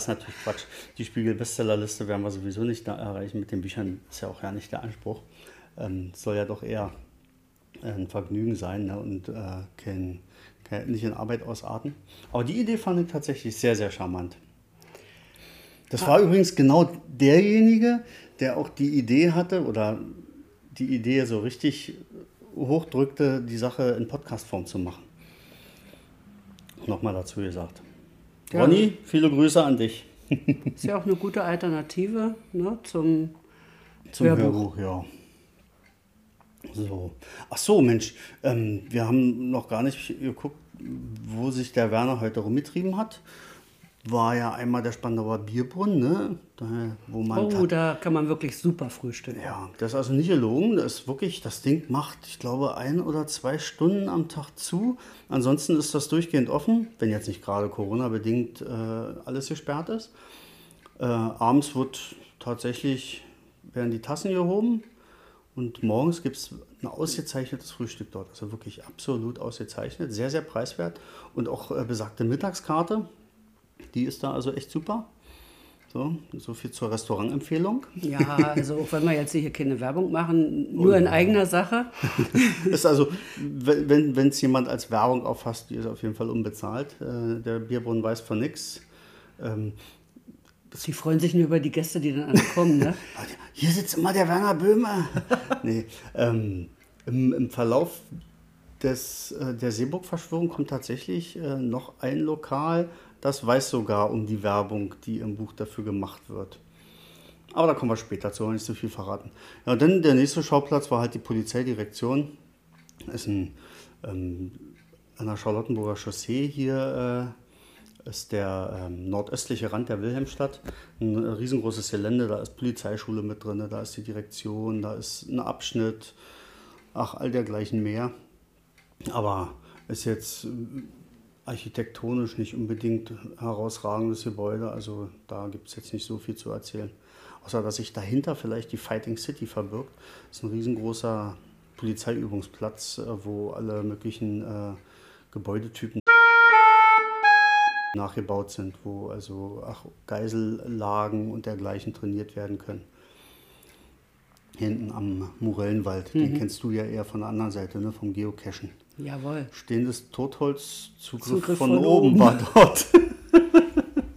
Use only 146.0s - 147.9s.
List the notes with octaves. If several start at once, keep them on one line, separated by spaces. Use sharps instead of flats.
A#4
A4
G#5